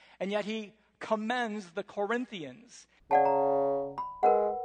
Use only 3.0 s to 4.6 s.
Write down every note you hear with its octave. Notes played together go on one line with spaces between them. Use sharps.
C#3 D5 F#5 A5
A#5
B5
G#3 A#4 B4 F#5